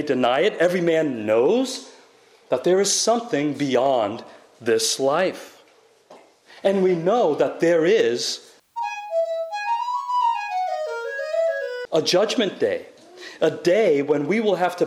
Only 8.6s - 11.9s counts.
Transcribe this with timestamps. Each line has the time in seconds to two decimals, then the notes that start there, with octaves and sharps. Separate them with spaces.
8.76 A#5
8.81 G#5
9.10 E5
9.23 E5
9.51 G#5
9.66 A#5
9.79 B5
9.94 C#6
10.07 B5
10.21 A#5
10.35 G#5
10.50 F#5
10.68 D#5
10.86 A#4
11.04 C#5
11.19 D#5
11.32 E5
11.47 C#5
11.61 B4